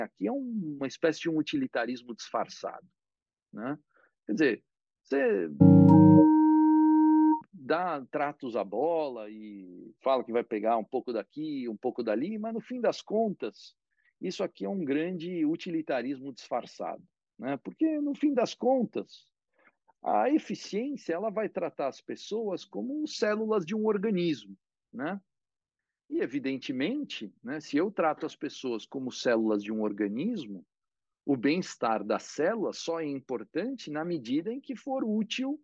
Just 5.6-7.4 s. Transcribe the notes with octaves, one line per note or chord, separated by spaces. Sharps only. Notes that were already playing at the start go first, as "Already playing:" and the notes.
Already playing: G#2 D#3 F#3 C#4
D#4